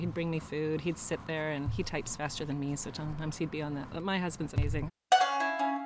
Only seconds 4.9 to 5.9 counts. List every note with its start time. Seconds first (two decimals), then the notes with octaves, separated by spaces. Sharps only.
5.12 F#5
5.20 C#4 F5
5.40 E4
5.59 C#4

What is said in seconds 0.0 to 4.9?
He'd bring me food. He'd sit there, and he types faster than me, so sometimes he'd be on that. My husband's amazing.